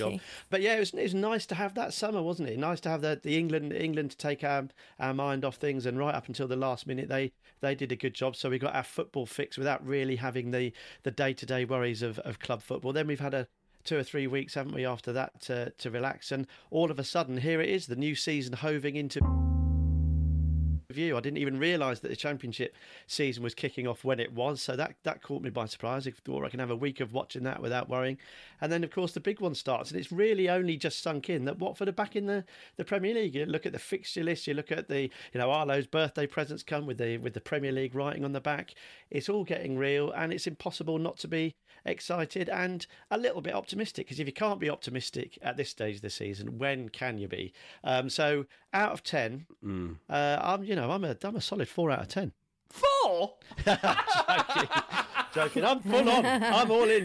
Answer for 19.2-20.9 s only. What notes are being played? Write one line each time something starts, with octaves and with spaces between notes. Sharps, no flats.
D#2 C4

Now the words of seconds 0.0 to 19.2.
job. you. But yeah, it was, it was nice to have that summer, wasn't it? Nice to have the, the England England to take our, our mind off things, and right up until the last minute, they they did a good job. So we got our football fix without really having the the day to day worries of, of club football. Then we've had a two or three weeks, haven't we, after that to, to relax? And all of a sudden, here it is, the new season hoving into